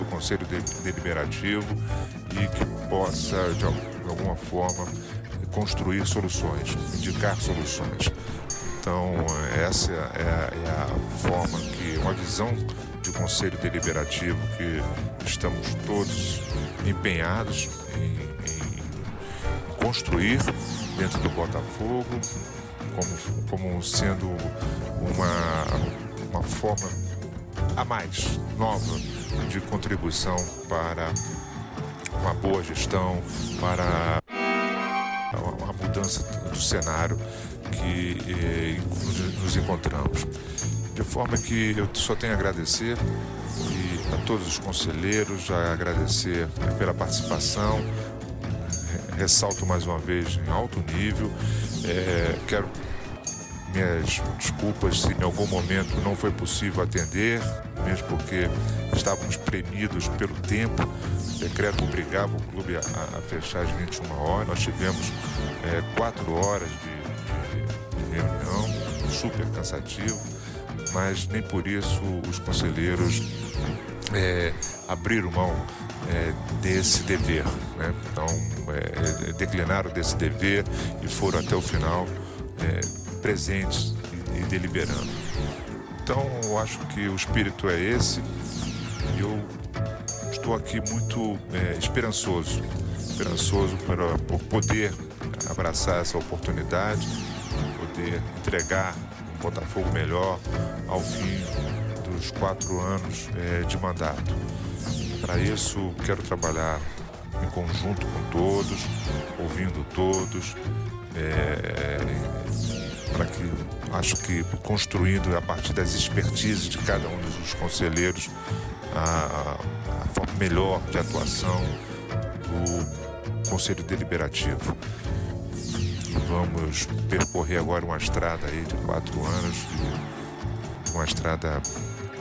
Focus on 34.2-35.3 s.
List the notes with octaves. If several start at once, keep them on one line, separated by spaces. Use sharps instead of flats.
G3 A#3 B3 D#4 E4 G4
G5 C6 C#6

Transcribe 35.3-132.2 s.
a mudança do cenário que eh, nos encontramos. De forma que eu só tenho a agradecer a todos os conselheiros, a agradecer pela participação. Ressalto mais uma vez em alto nível. É, quero minhas desculpas se em algum momento não foi possível atender, mesmo porque estávamos premidos pelo tempo. O decreto obrigava o clube a, a fechar às 21 horas. Nós tivemos é, quatro horas de reunião, super cansativo, mas nem por isso os conselheiros é, abriram mão é, desse dever. Né? Então, é, declinaram desse dever e foram até o final é, presentes e, e, deliberando. Então, eu acho que o espírito é esse e eu estou aqui muito é, esperançoso esperançoso por, por poder abraçar essa oportunidade poder entregar um Botafogo melhor ao fim dos quatro anos é, de mandato. Para isso, quero trabalhar em conjunto com todos, ouvindo todos, é, para que acho que construindo a partir das expertises de cada um dos conselheiros a, a forma melhor de atuação do Conselho Deliberativo vamos percorrer agora uma estrada aí de quatro anos, uma estrada